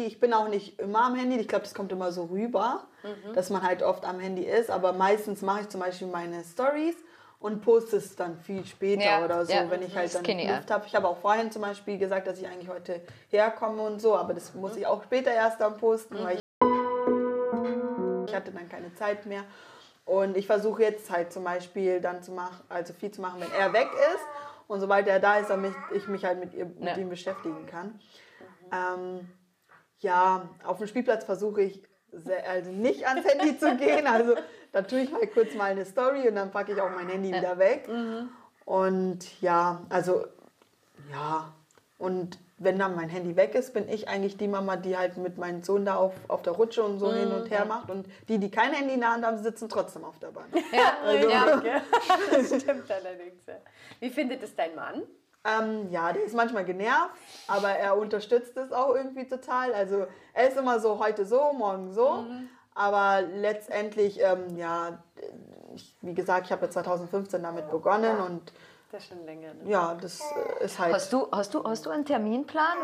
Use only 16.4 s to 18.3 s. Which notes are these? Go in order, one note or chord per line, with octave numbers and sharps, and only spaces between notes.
B3 B5
B3
A#3
F#3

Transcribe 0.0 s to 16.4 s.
Ich bin auch nicht immer am Handy. Ich glaube, das kommt immer so rüber, dass man halt oft am Handy ist. Aber meistens mache ich zum Beispiel meine Stories und poste es dann viel später Ja, oder so, ja, wenn ich halt dann Luft habe. Ich habe auch vorhin zum Beispiel gesagt, dass ich eigentlich heute herkomme und so, aber das muss ich auch später erst dann posten, weil Mhm.